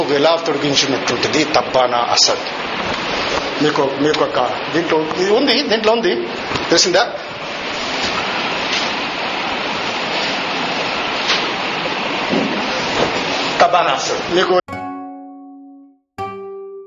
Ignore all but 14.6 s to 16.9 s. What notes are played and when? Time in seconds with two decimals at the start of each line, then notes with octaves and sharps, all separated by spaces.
14.68 C#4 F#4
16.18 G4